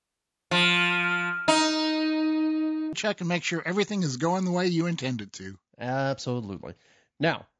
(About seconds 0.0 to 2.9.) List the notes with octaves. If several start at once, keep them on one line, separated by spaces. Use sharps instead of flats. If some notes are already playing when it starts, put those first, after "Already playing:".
F3
D#4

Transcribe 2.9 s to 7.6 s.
check and make sure everything is going the way you intended to. Absolutely. Now,